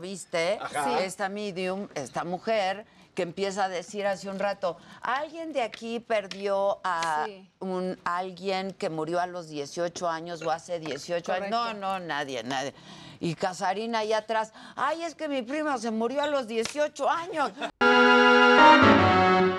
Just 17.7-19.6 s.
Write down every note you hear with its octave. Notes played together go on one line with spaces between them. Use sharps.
B3 G#4 F6
C4 D#4 D5 A#5 F6
G2 A3 C#4 E4
F#3